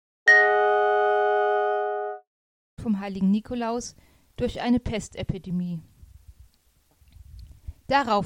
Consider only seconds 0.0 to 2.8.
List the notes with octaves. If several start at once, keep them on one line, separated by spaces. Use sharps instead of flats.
G#4 D#5 F#5 A#6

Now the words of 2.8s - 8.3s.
vom heiligen Nikolaus durch eine Pestepidemie. Darauf